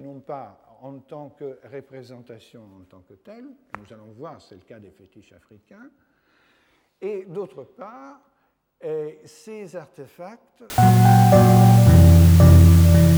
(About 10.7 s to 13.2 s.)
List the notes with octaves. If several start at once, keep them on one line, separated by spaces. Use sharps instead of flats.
A#2 F#3 F#5
G5
A#2 F#3 D5
F2 C3 E3
F2 C3 E3 D5
E3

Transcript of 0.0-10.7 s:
non pas en tant que représentation en tant que telle, nous allons voir, c'est le cas des fétiches africains, et d'autre part, et ces artefacts